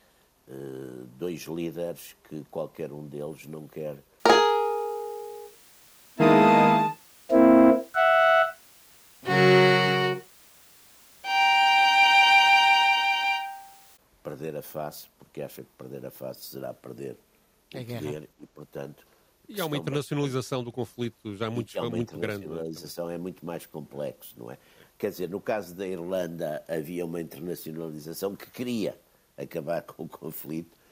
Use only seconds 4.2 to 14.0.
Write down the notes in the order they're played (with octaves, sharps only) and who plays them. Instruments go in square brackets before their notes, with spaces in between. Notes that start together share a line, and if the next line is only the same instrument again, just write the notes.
[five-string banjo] G#4 A#4
[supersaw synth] D#3 G#3 D#6 [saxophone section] A#3 B3 E4 [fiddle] A5
[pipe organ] A#3 C4 E4
E5 F#5
[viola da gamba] C#3 F#3 [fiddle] F#4 A#4
[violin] G5 A#5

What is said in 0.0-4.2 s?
eh, dois líderes que qualquer um deles não quer